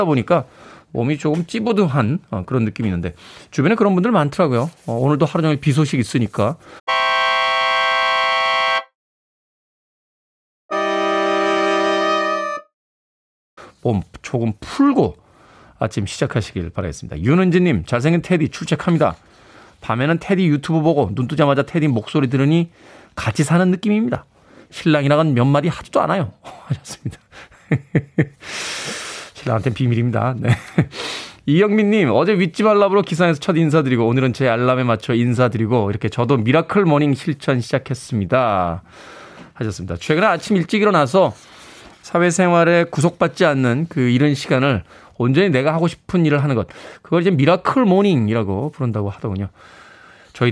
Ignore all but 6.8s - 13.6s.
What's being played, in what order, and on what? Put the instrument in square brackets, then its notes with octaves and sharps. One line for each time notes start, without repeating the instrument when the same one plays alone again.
[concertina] C5 E5 G5 A#5 C6 C#6
[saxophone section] G3 E4 [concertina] D5 D#6 [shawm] D#5